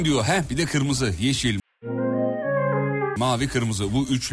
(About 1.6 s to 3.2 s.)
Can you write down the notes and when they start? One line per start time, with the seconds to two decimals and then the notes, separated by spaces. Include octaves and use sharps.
1.83 A#2 G#3 C4 A#4
1.98 C5
2.13 D#5
2.42 C#3 G3 C#4 C#5
2.57 C5
2.72 G#4
3.01 G4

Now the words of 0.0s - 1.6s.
diyor. Heh bir de kırmızı, yeşil,